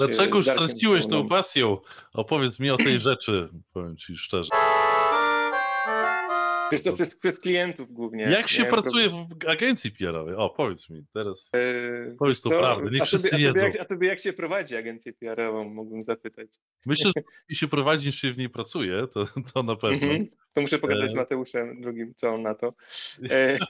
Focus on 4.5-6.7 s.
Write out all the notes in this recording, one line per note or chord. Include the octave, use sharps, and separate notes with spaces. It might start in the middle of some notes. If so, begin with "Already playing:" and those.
G#4 A4 B4 C#5 E5 A5
D4 A#4 D6
C5 C#5 G5
A3 A4 D5
F#4 F5 A5
F4 D#5